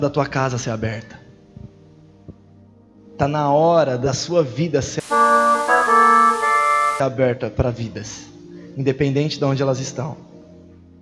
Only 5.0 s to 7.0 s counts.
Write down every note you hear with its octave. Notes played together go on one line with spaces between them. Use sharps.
A#3 D4
B3 E4 C#5
A#3 A4
A4 D5 F5